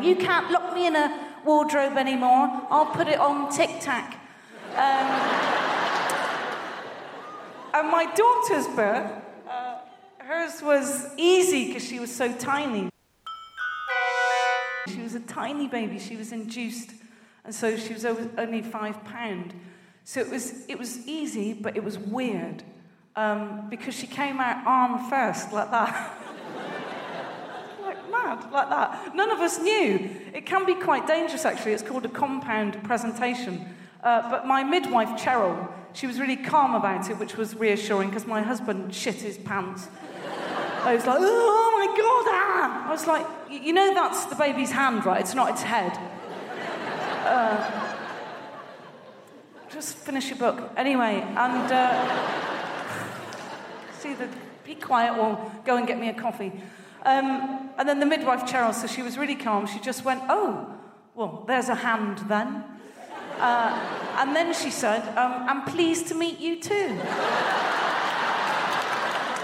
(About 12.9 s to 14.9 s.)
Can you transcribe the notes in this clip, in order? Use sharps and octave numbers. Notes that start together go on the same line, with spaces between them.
E6 G7
D#6 F#6 G6
B4 C5 F#5 F#6 B6 D7
A6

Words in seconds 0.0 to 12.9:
You can't lock me in a wardrobe anymore. I'll put it on TikTok. Um, and my daughter's birth Hers was easy because she was so tiny.